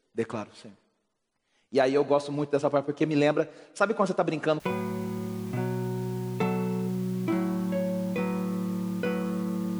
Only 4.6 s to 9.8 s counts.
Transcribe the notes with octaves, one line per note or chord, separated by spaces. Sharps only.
A2 F#3 B4
B2 F#3
B2 F#3 A4
A2 F#3 E4
C#5
A2 F#3 B4
A2 F#3 B4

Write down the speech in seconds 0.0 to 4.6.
declara o Senhor. E aí eu gosto muito dessa parte, porque me lembra, sabe quando você está brincando